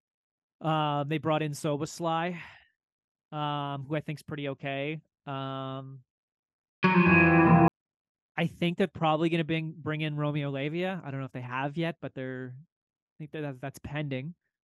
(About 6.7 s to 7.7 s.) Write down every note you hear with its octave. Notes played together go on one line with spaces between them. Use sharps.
F#3
F3
F2 E3
C3 F3 A#3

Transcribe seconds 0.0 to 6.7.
uh, they brought in Szoboszlai, um, who I think is pretty okay. Um,